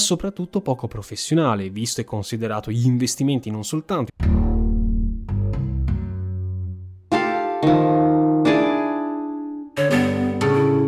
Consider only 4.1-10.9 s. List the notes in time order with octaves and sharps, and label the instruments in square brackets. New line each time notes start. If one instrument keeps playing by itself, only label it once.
[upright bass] D1 F#2
G1
C2
F#2
[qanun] F4 G4 A4 F5
D#3 F3
D4 E4 G#4 D5
[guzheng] D3 [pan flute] C#5
[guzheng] G2 G3 [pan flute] B3
[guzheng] A2 C#3 A4
[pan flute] E4